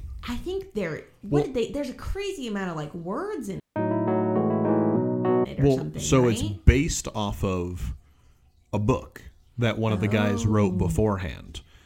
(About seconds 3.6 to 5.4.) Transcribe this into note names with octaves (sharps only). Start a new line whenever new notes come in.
A2 F#3 D#4
E4
A2 F#3
A2 E3 G#3 F#4
E4
A2 E3 G#3 D#4
B2 F#3
B2 F#3 F#4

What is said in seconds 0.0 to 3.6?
I think there what Well- did they there's a crazy amount of like words in